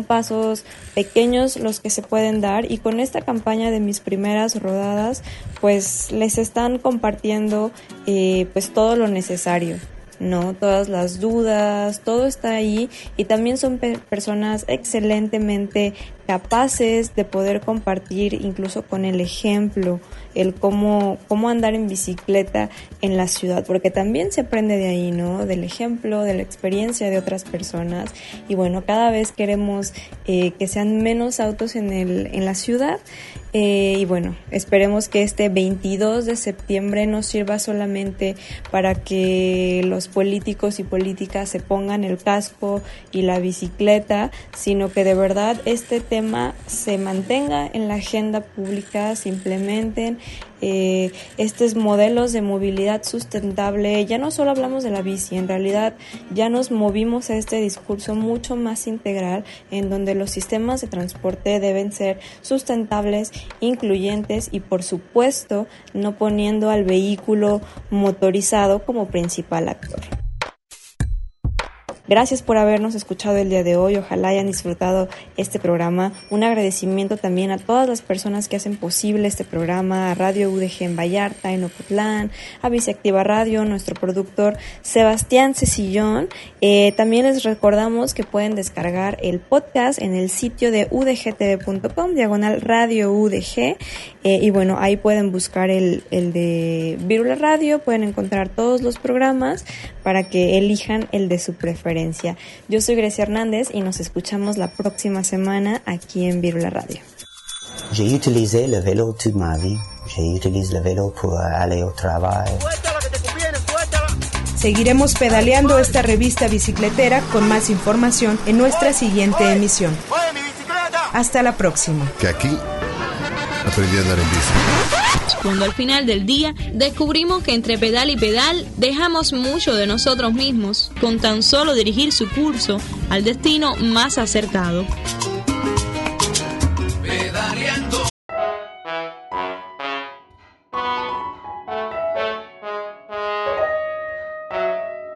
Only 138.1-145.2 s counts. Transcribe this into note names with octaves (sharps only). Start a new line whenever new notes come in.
E5
G#3 F#5
E3
F#2 B5
C#3
B3 C#6
B5
A5
B5
B5
G#5
A3 F#5
E5
A3 C#5
G#3
G#3
C#5
D#5
F#3 E5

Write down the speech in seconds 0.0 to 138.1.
pasos pequeños los que se pueden dar y con esta campaña de mis primeras rodadas pues les están compartiendo eh, pues todo lo necesario. ¿no? Todas las dudas, todo está ahí y también son personas excelentemente capaces de poder compartir incluso con el ejemplo el cómo, cómo andar en bicicleta en la ciudad, porque también se aprende de ahí, ¿no? Del ejemplo, de la experiencia de otras personas. Y bueno, cada vez queremos eh, que sean menos autos en, el, en la ciudad. Eh, y bueno, esperemos que este 22 de septiembre no sirva solamente para que los políticos y políticas se pongan el casco y la bicicleta, sino que de verdad este tema se mantenga en la agenda pública, se implementen eh, estos modelos de movilidad sustentable. Ya no solo hablamos de la bici, en realidad ya nos movimos a este discurso mucho más integral en donde los sistemas de transporte deben ser sustentables, incluyentes y por supuesto no poniendo al vehículo motorizado como principal actor. Gracias por habernos escuchado el día de hoy. Ojalá hayan disfrutado este programa. Un agradecimiento también a todas las personas que hacen posible este programa, a Radio UDG en Vallarta, en Ocotlán, a Viceactiva Radio, nuestro productor Sebastián Cecillón. Eh, también les recordamos que pueden descargar el podcast en el sitio de udgtv.com, diagonal Radio UDG. Eh, y bueno, ahí pueden buscar el, el de Virula Radio, pueden encontrar todos los programas para que elijan el de su preferencia. Yo soy Grecia Hernández y nos escuchamos la próxima semana aquí en Virula Radio. J'ai utilisé le vélo toute ma vie. J'utilise le vélo pour aller au travail. Seguiremos pedaleando esta revista bicicletera con más información en nuestra siguiente emisión. Hasta la próxima. Que aquí aprendí a andar en bici. Cuando al final del día descubrimos que entre pedal y pedal dejamos mucho de nosotros mismos con tan solo dirigir su curso al destino más acercado. Pedaleando,